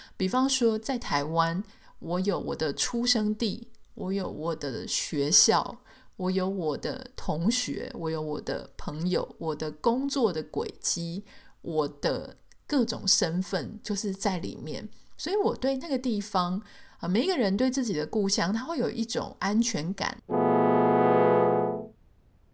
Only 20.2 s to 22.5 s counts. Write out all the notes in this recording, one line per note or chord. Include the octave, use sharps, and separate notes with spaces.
B2 F3 A3 B3 G#4